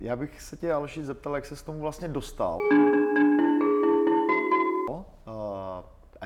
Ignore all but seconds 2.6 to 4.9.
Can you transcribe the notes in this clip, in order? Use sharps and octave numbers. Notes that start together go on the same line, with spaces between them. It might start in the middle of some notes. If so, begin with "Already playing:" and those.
Already playing: G#4 G#5
D4
D4
D4
E4
G#4
E4
E4
F#4
F#4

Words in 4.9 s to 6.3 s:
uh, a